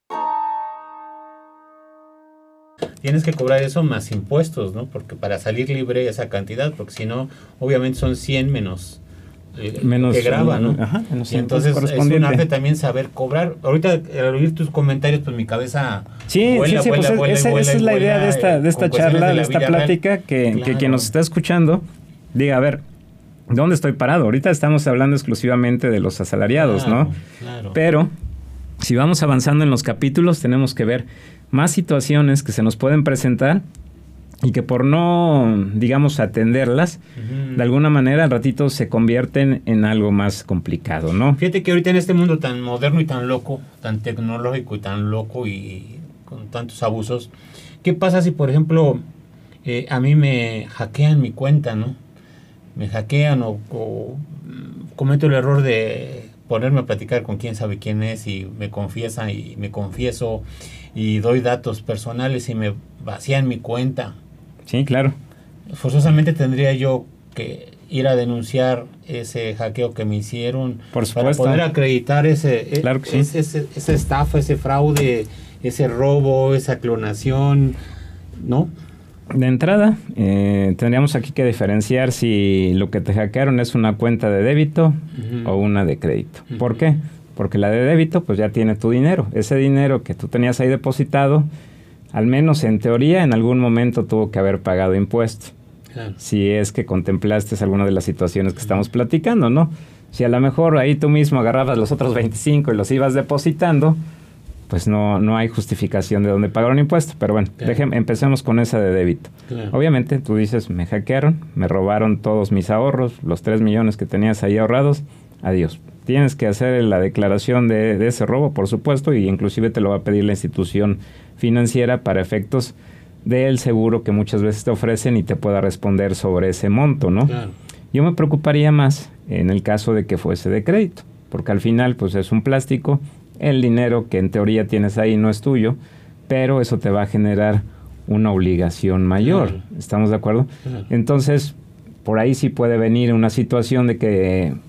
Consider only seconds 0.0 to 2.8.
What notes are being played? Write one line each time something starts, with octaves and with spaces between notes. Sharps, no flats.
D#4 A5 A#5 C#6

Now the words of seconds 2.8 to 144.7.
Tienes que cobrar eso más impuestos, ¿no? Porque para salir libre esa cantidad, porque si no, obviamente son 100 menos eh, menos, que graba, ¿no? Ajá, y entonces es un arte también saber cobrar. Ahorita al oír tus comentarios, pues mi cabeza Sí, sí, sí, pues esa, es la idea de esta, de esta charla, de, esta plática, que, que quien nos está escuchando diga, a ver, ¿dónde estoy parado? Ahorita estamos hablando exclusivamente de los asalariados, ¿no? Claro. Pero si vamos avanzando en los capítulos, tenemos que ver más situaciones que se nos pueden presentar y que por no, digamos, atenderlas, de alguna manera al ratito se convierten en algo más complicado, ¿no? Fíjate que ahorita en este mundo tan moderno y tan loco, tan tecnológico y tan loco y con tantos abusos, ¿qué pasa si, por ejemplo, eh, a mí me hackean mi cuenta, ¿no? Me hackean o, o cometo el error de ponerme a platicar con quién sabe quién es y me confiesa y me confieso y doy datos personales y me vacían mi cuenta Sí, claro. Forzosamente tendría yo que ir a denunciar ese hackeo que me hicieron Por para poder acreditar ese, claro ese, esa estafa, ese fraude, ese robo, esa clonación, ¿no? De entrada, eh, tendríamos aquí que diferenciar si lo que te hackearon es una cuenta de débito o una de crédito. ¿Por qué? Porque la de débito pues ya tiene tu dinero. Ese dinero que tú tenías ahí depositado, al menos en teoría, en algún momento tuvo que haber pagado impuestos. Si es que contemplaste alguna de las situaciones que estamos platicando, ¿no? Si a lo mejor ahí tú mismo agarrabas los otros 25 y los ibas depositando, pues no, no hay justificación de dónde pagaron impuestos. Pero bueno, empecemos con esa de débito. Obviamente tú dices, me hackearon, me robaron todos mis ahorros, los 3 millones que tenías ahí ahorrados, adiós. Tienes que hacer la declaración de, de ese robo, por supuesto, y inclusive te lo va a pedir la institución financiera para efectos del seguro que muchas veces te ofrecen y te pueda responder sobre ese monto, ¿no? Yo me preocuparía más en el caso de que fuese de crédito, porque al final pues es un plástico, el dinero que en teoría tienes ahí no es tuyo, pero eso te va a generar una obligación mayor, ¿estamos de acuerdo? Entonces, por ahí sí puede venir una situación de que